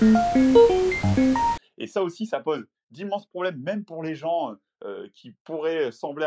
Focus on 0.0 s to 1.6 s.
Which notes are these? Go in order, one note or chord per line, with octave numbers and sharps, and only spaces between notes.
A3
F5
C4
A#4
F#4
C7
G2
C4
A#5